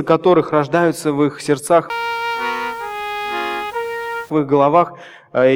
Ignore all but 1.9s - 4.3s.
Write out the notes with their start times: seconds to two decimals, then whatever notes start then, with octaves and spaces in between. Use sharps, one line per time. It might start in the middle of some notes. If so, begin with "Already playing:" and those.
Already playing: A#4
2.36 B3 F#4
2.81 G#4
3.27 A#3 C#4 F4
3.73 A#4